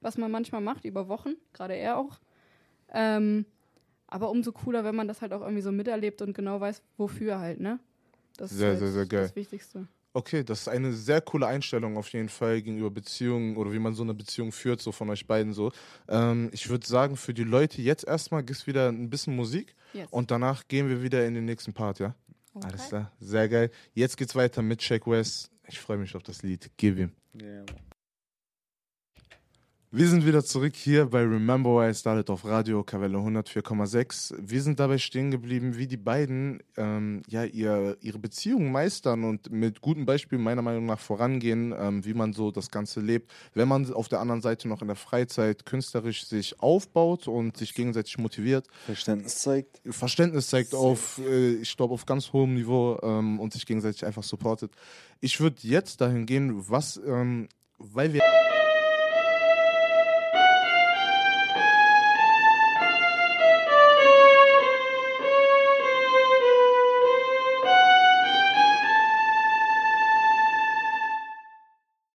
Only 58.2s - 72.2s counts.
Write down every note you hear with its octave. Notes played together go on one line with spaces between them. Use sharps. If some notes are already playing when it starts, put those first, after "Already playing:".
Already playing: E5
D#5
E5
F#5
F5
G5
G#5
A5
F5
E5
D5
C#5
C5
C#5
C5
B4
C5
F#5
G5
G#5
A5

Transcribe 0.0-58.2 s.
was man manchmal macht über Wochen, gerade er auch. Ähm, aber umso cooler, wenn man das halt auch irgendwie so miterlebt und genau weiß, wofür halt, ne? Das Sehr, ist halt sehr, sehr geil. das Wichtigste. Okay, das ist eine sehr coole Einstellung auf jeden Fall gegenüber Beziehungen oder wie man so eine Beziehung führt, so von euch beiden so. Ähm, ich würde sagen, für die Leute jetzt erstmal gibt's wieder ein bisschen Musik Yes. und danach gehen wir wieder in den nächsten Part, ja? Okay. Alles klar, sehr geil. Jetzt geht's weiter mit Shake West. Ich freue mich auf das Lied. Gib ihm. Ja, Mann. Wir sind wieder zurück hier bei Remember Why I Started auf Radio Kavelle 104,6. Wir sind dabei stehen geblieben, wie die beiden ähm, ja ihr, ihre Beziehung meistern und mit guten Beispielen meiner Meinung nach vorangehen, ähm, wie man so das Ganze lebt, wenn man auf der anderen Seite noch in der Freizeit künstlerisch sich aufbaut und sich gegenseitig motiviert. Verständnis zeigt. Verständnis zeigt auf, äh, ich glaube, auf ganz hohem Niveau ähm, und sich gegenseitig einfach supportet. Ich würde jetzt dahin gehen, was ähm, weil wir